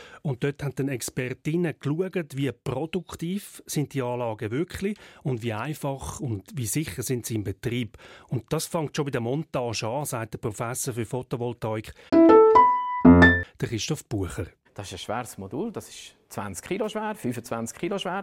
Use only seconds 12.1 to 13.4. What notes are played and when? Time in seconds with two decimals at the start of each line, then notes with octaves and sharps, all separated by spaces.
12.12 E4
12.29 A4
12.55 B5
13.05 F2
13.22 A6